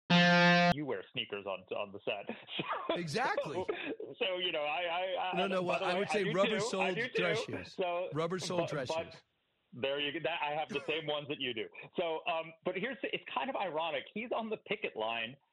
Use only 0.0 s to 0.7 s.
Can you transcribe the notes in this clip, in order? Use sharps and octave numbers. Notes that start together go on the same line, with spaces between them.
F3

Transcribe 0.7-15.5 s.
you wear sneakers on on the set. So, exactly. So, so, you know, I, I no no. Well, I would say rubber soled dress shoes. So rubber soled dress shoes. There you go. I have the same ones that you do. So, um, but here's it's kind of ironic. He's on the picket line